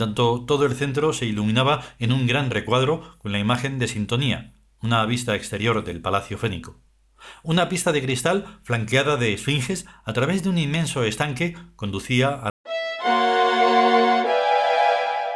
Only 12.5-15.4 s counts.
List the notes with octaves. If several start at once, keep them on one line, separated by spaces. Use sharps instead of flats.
E5
A#3 F#4 C#5 F#5 C6 A6
B4 D5 E5 F5 G5 G#5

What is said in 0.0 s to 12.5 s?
tanto todo el centro se iluminaba en un gran recuadro con la imagen de sintonía, una vista exterior del Palacio Fénico. Una pista de cristal flanqueada de esfinges a través de un inmenso estanque conducía a